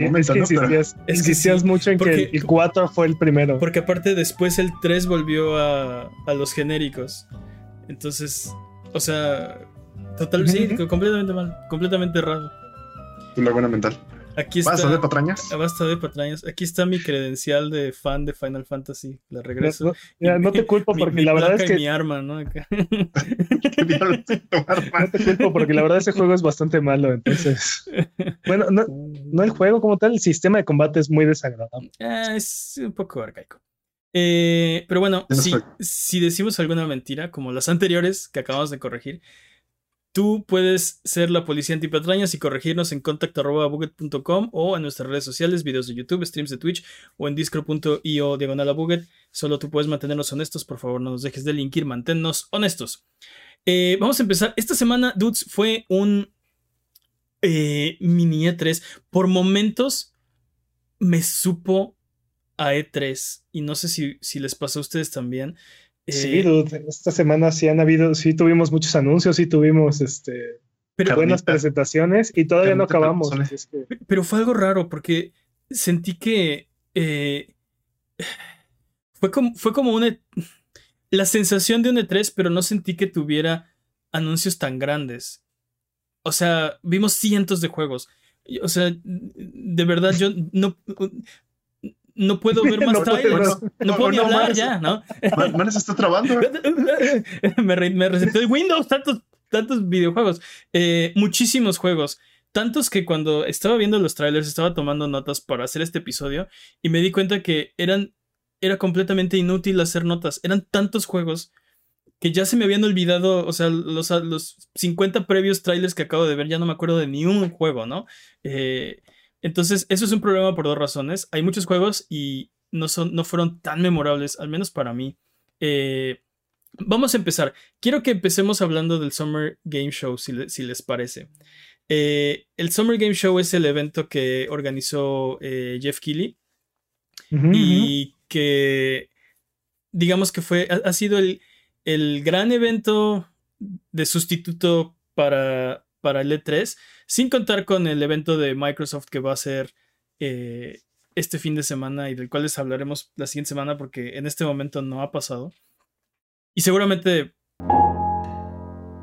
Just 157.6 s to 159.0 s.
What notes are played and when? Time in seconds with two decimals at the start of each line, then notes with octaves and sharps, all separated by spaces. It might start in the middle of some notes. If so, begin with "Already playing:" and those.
Already playing: F1 F2
157.70 G#5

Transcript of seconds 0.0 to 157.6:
es momento, que ¿no? Pero- Es que insistías sí, mucho en porque- que el 4 fue el primero. Porque aparte después el 3 volvió a, a los genéricos. Entonces, o sea, total, sí, Ujú. completamente mal, completamente raro. tu laguna mental. Aquí está. ¿Basta de patrañas? Ah, Basta de patrañas. Aquí está mi credencial de fan de Final Fantasy. La regreso. No, mira, no te culpo porque mi la verdad es que mi arma, ¿no? Acá. ¿Qué diablos tomar no te culpo porque la verdad ese juego es bastante malo, entonces. Bueno, no, no el juego como tal, el sistema de combate es muy desagradable. Ah, es un poco arcaico. Eh, pero bueno, si decimos alguna mentira, como las anteriores que acabamos de corregir, Tú puedes ser la policía antipatrañas y corregirnos en contacto.buget.com o en nuestras redes sociales, videos de YouTube, streams de Twitch o en discord.io diagonal a. Solo tú puedes mantenernos honestos. Por favor, no nos dejes de linkir, manténnos honestos. Eh, vamos a empezar. Esta semana, dudes, fue un eh, mini E3. Por momentos me supo a E3 y no sé si, si les pasó a ustedes también. Sí, dude, esta semana sí han habido, sí tuvimos muchos anuncios, sí tuvimos este buenas presentaciones y todavía no acabamos. Pero fue algo raro porque sentí que eh, fue como, fue como una la sensación de un E3, pero no sentí que tuviera anuncios tan grandes. O sea, vimos cientos de juegos. O sea, de verdad yo no no puedo ver más trailers. No, puedo ni hablar ya, ¿no? Se está trabando. me, re, me el Windows, tantos, tantos videojuegos. Eh, muchísimos juegos. Tantos que cuando estaba viendo los trailers estaba tomando notas para hacer este episodio y me di cuenta que eran era completamente inútil hacer notas. Eran tantos juegos que ya se me habían olvidado, o sea, los, los 50 previos trailers que acabo de ver, ya no me acuerdo de ni un juego, ¿no? Eh, entonces, eso es un problema por dos razones. Hay muchos juegos y no, son, no fueron tan memorables, al menos para mí. Eh, vamos a empezar. Quiero que empecemos hablando del Summer Game Show, si, les parece. Eh, el Summer Game Show es el evento que organizó eh, Jeff Keighley y que digamos que fue, ha, sido el, el, gran evento de sustituto para, para el E3, sin contar con el evento de Microsoft que va a ser eh, este fin de semana y del cual les hablaremos la siguiente semana porque en este momento no ha pasado. Y seguramente